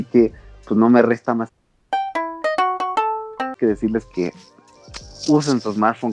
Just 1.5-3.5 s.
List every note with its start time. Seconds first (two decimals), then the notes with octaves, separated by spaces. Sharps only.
1.93 G5
2.15 E4
2.44 D#5
2.58 F#4
2.80 F#4
2.97 A4
3.40 C4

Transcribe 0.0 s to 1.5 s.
que pues no me resta más